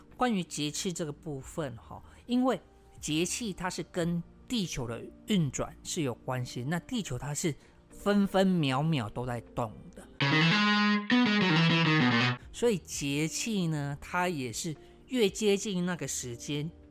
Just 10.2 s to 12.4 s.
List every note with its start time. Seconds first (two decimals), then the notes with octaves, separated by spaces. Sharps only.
10.22 C#3
10.32 D#3
10.41 E3
10.51 G#3
11.11 B3
11.26 G#3
11.42 F#3
11.50 D#3
11.56 E3
11.71 E3
11.86 D#3
12.01 B2
12.11 A#2
12.20 B2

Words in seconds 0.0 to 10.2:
关于节气这个部分哈，因为节气它是跟地球的运转是有关系，那地球它是分分秒秒都在动的，